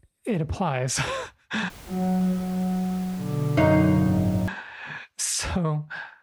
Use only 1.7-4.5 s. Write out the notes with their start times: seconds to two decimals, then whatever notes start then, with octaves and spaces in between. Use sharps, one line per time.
1.89 F#3
2.24 F#3
3.17 B2 D3
3.57 F#2 D#4 F5
4.01 G#1 A#2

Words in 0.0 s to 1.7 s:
it applies.